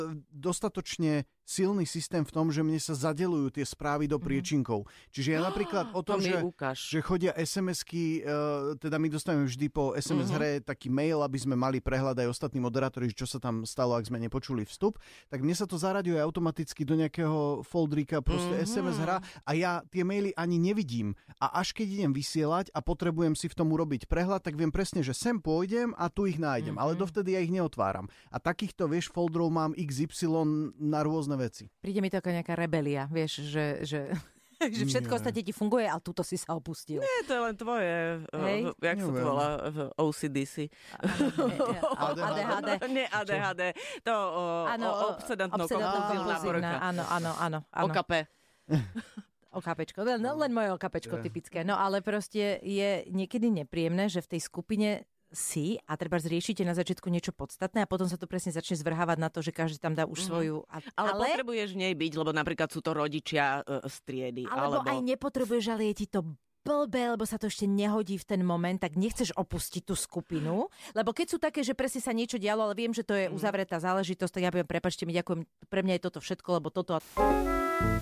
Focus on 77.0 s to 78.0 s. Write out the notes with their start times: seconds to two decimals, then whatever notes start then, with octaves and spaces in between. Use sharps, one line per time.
77.17 F#1 G3 C4 C#4 G#4 C6
77.30 C#4 F#4
77.44 E4
77.80 G1 F2 A2